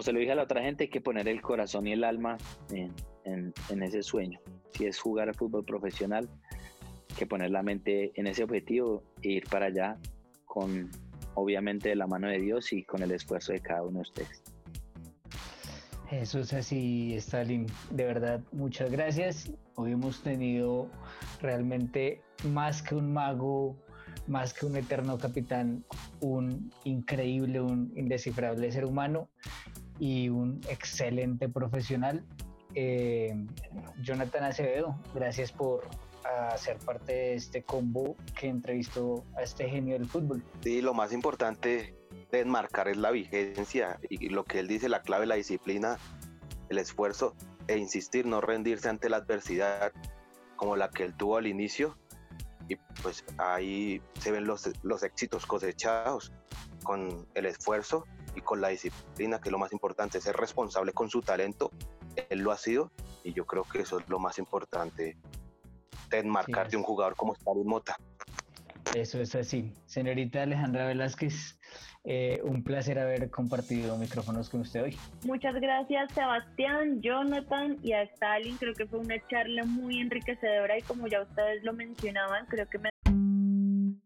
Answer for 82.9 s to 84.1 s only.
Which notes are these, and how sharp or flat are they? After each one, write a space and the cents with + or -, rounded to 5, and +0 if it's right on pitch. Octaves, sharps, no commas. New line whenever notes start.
G3 +20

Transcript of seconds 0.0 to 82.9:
se lo dije a la otra gente, hay que poner el corazón y el alma en, ese sueño. Si es jugar al fútbol profesional, hay que poner la mente en ese objetivo e ir para allá con, obviamente, de la mano de Dios y con el esfuerzo de cada uno de ustedes. Eso es así, Stalin. De verdad, muchas gracias. Hoy hemos tenido realmente más que un mago más que un eterno capitán, un increíble, un indescifrable ser humano y un excelente profesional. Eh, Jonathan Acevedo, gracias por ser parte de este combo que entrevistó a este genio del fútbol. Sí, lo más importante de enmarcar es la vigencia y lo que él dice, la clave, la disciplina, el esfuerzo e insistir, no rendirse ante la adversidad como la que él tuvo al inicio y pues ahí se ven los, los éxitos cosechados con el esfuerzo y con la disciplina, que es lo más importante, ser responsable con su talento. Él lo ha sido y yo creo que eso es lo más importante de enmarcarte un jugador como Stalin Mota. Eso es así. Señorita Alejandra Velázquez, eh, un placer haber compartido micrófonos con usted hoy. Muchas gracias Sebastián, Jonathan y a Stalin. Creo que fue una charla muy enriquecedora y como ya ustedes lo mencionaban, creo que me